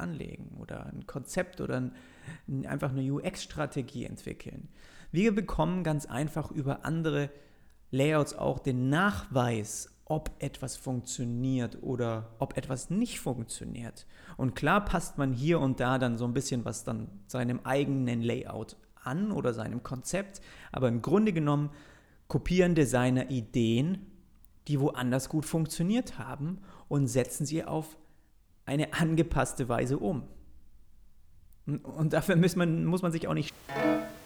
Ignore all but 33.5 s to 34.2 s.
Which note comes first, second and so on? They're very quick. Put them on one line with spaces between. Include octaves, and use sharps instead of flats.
C#3 C#4 A3 B3 D#4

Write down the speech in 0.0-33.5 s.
anlegen oder ein Konzept oder ein, einfach eine UX-Strategie entwickeln. Wir bekommen ganz einfach über andere Layouts auch den Nachweis, ob etwas funktioniert oder ob etwas nicht funktioniert. Und klar passt man hier und da dann so ein bisschen was dann seinem eigenen Layout an oder seinem Konzept, aber im Grunde genommen kopieren Designer Ideen, die woanders gut funktioniert haben und setzen sie auf eine angepasste Weise um. Und dafür muss man, muss man sich auch nicht